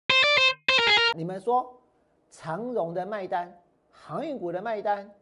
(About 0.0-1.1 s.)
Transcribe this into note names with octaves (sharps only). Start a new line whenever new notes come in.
C5
D5
C5
C5
A#4
G#4
A#4